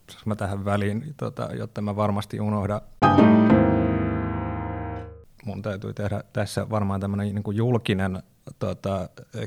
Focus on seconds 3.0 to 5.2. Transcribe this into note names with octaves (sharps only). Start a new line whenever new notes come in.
F#1 G2 G5 G#5 D#6 G6
A2 G3 A3 D#4
D#2 G#2 E3 C4